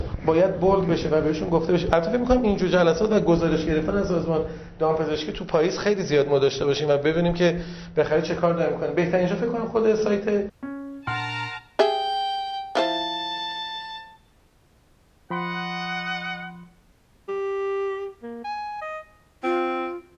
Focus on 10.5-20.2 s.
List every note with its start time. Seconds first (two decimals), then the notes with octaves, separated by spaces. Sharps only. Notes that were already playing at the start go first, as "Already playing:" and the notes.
10.63 C#4
11.07 A#2 D4 A#4 F#5 A5 A#5 C6 F6
11.79 G4 G#4 E5 G5
12.75 F3 E4 C5 A5
15.30 F3 D#5 F#5 B5 C6
17.29 G4
18.23 A#3
18.44 G#5
18.82 D#5
19.44 C4 F4